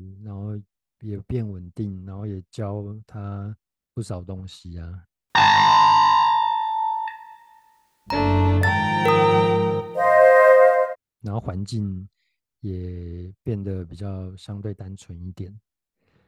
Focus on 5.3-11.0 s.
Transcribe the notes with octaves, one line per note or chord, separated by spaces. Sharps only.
A5 A#5
F#1 A3 D4 A#5
G#2 D#3 F3 G5 A#5 A6
A#4 D#6
C5 D#5 F5